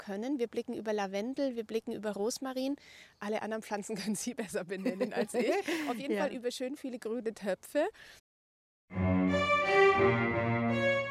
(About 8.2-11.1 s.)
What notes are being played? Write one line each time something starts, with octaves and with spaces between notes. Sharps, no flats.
F#2
D5
G4
A#2
A#2
C#5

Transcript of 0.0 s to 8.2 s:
können. Wir blicken über Lavendel, wir blicken über Rosmarin. Alle anderen Pflanzen können Sie besser benennen als ich. Auf jeden ja. Fall über schön viele grüne Töpfe.